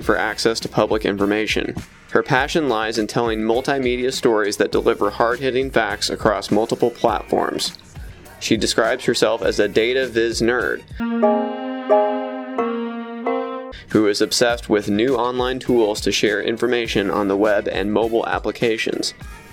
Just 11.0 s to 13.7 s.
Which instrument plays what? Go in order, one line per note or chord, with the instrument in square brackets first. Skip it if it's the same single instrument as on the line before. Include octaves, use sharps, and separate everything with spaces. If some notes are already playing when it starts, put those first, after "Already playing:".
Already playing: [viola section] A#3
[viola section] C4 [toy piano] G#4 D#5 G#5
[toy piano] G#4 D#5 G#5
[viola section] A#3 [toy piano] A#4 F5 A#5 C#6
[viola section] C4 [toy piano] A#4 F5 A#5 C#6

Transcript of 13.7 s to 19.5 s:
who is obsessed with new online tools to share information on the web and mobile applications.